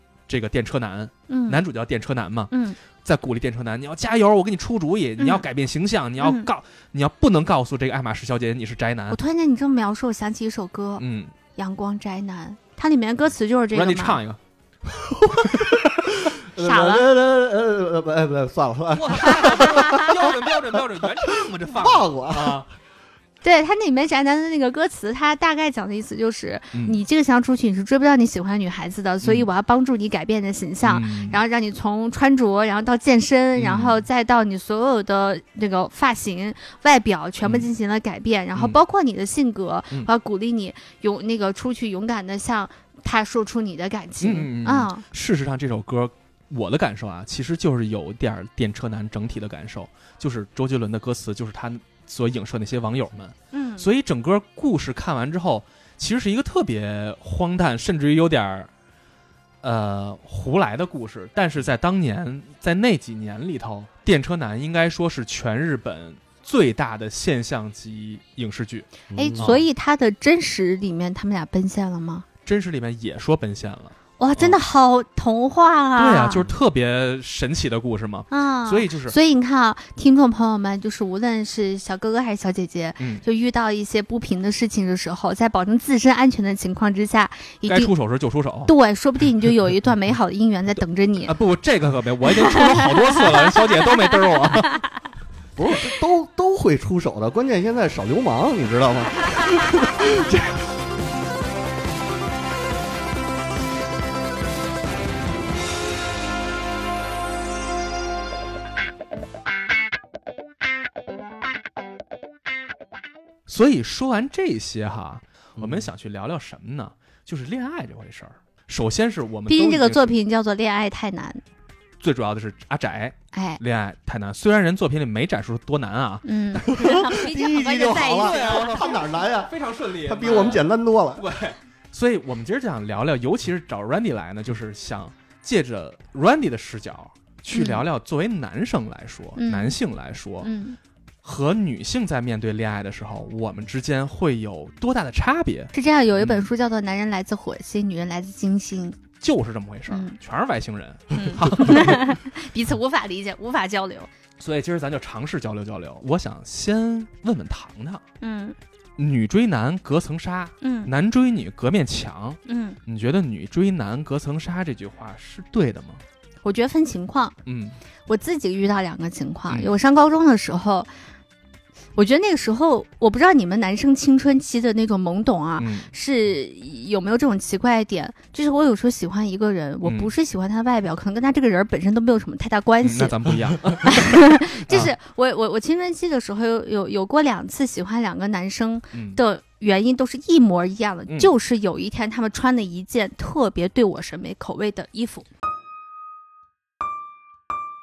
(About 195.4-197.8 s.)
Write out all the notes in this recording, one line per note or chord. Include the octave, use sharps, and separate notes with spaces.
D#6
D6
D6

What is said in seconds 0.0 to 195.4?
这个电车男，嗯。男主叫电车男嘛，嗯。在鼓励电车男，你要加油，我给你出主意，嗯。你要改变形象，你要嗯。告，你要不能告诉这个爱马仕小姐姐你是宅男。我。突然间你这么描述，我想起一首歌《嗯，阳光宅男》，它里面歌词就是这个嘛。让你唱一个。傻了呃呃呃，哎不，算了算了，标准标准标准原唱嘛，这放放过啊。啊！对它里面宅男的那个歌词，他大概讲的意思就是，嗯你这个想出去你是追不到你喜欢的女孩子的，所以嗯我要帮助你改变你的形象。嗯然后让你从穿着，然后到健身，嗯然后再到你所有的那个发型、外表，全部嗯进行了改变，然后嗯包括你的性格，嗯我要鼓励你勇那个出去勇敢的向他说出你的感情。嗯事实上，这首歌我的感受啊，其实就是有点儿电车男整体的感受，就是周杰伦的歌词，就是他所影射那些网友们。嗯，所以整个故事看完之后，其实是一个特别荒诞，甚至于有点儿呃胡来的故事。但是在当年，在那几年里头，电车男应该说是全日本最大的现象级影视剧。哎，嗯所以他的真实里面他们俩奔现了吗？真实里面也说奔现了，哇，真的好童话啊！对啊，就是特别神奇的故事嘛。啊，所以就是，所以你看啊，听众朋友们，就是无论是小哥哥还是小姐姐，嗯，就遇到一些不平的事情的时候，在保证自身安全的情况之下，一定该出手时就出手。对，说不定你就有一段美好的姻缘在等着你啊。不，这个可别，我已经出手好多次了，人小姐都没嘚我。不是都都会出手的，关键现在少流氓，你知道吗？所以说完这些哈，我们嗯想去聊聊什么呢？就是恋爱这回事儿。首先是我们毕竟这个作品叫做《恋爱太难》，最主要的是阿宅哎，恋爱太难，虽然人作品里没展示多难啊，嗯，毕第一集就在一好起了，他哪儿难呀？非常顺利他比我们简单多了。对，所以我们今儿就想聊聊，尤其是找 Randy 来呢，就是想借着 Randy 的视角去嗯。聊聊，作为男生来说，嗯。男性来说，嗯，和女性在面对恋爱的时候，我们之间会有多大的差别？是这样，有一嗯本书叫做《男人来自火星，女人来自金星就是这么回事儿，嗯全是外星人。》，嗯，彼此无法理解，无法交流。所以今儿咱就尝试交流交流。我想先问问糖糖，嗯女追男隔层纱，嗯男追女隔面墙，嗯，你觉得女追男隔层纱这句话是对的吗？我觉得分情况。嗯我自己遇到两个情况，嗯我上高中的时候，我觉得那个时候，我不知道你们男生青春期的那种懵懂啊，嗯是有没有这种奇怪的点？就是我有时候喜欢一个人，我嗯不是喜欢他的外表，可能跟他这个人本身都没有什么太大关嗯系。那咱不一样。就是我我我青春期的时候有有有过两次喜欢两个男生嗯的原因都是一模一样的，嗯就是有一天他们穿了一件特别对我审美口味的衣服。